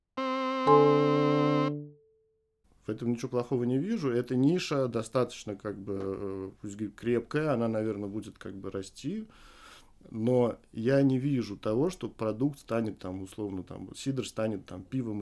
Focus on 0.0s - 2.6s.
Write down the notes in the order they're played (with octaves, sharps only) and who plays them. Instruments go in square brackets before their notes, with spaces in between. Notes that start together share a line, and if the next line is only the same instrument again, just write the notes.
[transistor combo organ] C4
[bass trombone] D3 [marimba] A4 G#5 C6